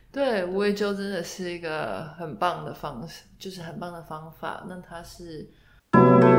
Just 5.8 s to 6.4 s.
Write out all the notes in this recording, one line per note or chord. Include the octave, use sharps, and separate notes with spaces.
C3 F#3 B3 E4 F#4
A3